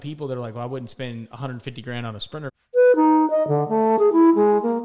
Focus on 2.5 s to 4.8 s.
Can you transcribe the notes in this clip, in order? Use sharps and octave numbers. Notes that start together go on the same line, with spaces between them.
B4
D#4
D#5
D3
A3
G#4
E4
G#3
A#3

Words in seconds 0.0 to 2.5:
people that are like, "Well, I wouldn't spend 150 grand on a sprinter